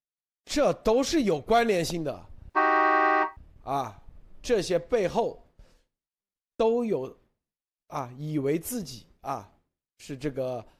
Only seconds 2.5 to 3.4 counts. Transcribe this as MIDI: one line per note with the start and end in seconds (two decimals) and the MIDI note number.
2.56 3.22 63
2.56 3.22 66
2.56 3.22 67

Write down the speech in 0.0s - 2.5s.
这都是有关联性的